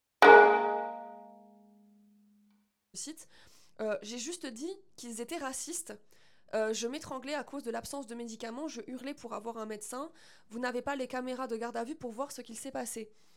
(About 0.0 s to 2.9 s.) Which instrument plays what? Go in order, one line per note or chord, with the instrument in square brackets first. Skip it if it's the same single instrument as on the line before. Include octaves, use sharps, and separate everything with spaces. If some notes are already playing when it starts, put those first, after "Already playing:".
[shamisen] G#3 A#3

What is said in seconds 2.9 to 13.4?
cite, J'ai juste dit qu'ils étaient racistes. je m'étranglais à cause de l'absence de médicaments, je hurlais pour avoir un médecin. Vous n'avez pas les caméras de garde à vue pour voir ce qu'il s'est passé.